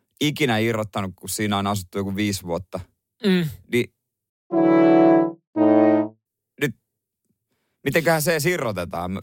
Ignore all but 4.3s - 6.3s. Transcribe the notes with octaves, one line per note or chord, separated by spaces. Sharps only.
D3 E3 F#3 E4
A2 D#4